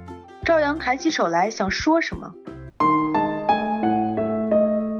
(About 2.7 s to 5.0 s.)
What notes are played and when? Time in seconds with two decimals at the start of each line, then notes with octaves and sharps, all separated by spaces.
2.80 D#3 C6
3.14 G#3 A5
3.49 A3 G#5
3.82 A2 F#5
4.17 A3 E5
4.51 A3 D#5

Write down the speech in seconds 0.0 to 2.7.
赵阳抬起手来想说什么，